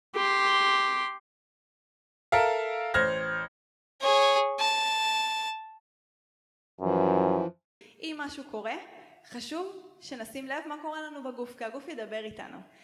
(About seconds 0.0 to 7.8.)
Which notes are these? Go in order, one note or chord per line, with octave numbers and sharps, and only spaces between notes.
G4 C6
A4 A#4 E5 F5
A1 C5 F6 G#6 A#6
G#4 C#5
A5
F#2 E3 F3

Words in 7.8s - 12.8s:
אם משהו קורה, חשוב שנשים לב מה קורה לנו בגוף, כי הגוף ידבר איתנו.